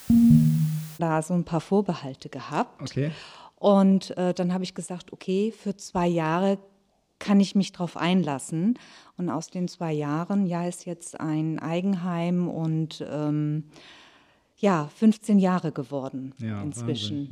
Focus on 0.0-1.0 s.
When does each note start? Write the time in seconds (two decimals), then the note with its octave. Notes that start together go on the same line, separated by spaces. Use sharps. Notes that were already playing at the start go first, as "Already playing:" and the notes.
0.10 A#3
0.30 D#3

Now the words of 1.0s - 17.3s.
da so ein paar Vorbehalte gehabt. Okay. Und äh, dann habe ich gesagt, okay, für zwei Jahre kann ich mich drauf einlassen. Und aus den zwei Jahren, ja, ist jetzt ein Eigenheim und ähm, ja, 15 Jahre geworden Ja, inzwischen. Wahnsinn,